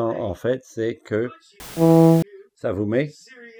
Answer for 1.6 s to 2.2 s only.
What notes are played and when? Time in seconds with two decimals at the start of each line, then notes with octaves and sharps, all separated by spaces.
1.78 E3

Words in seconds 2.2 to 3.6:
ça vous met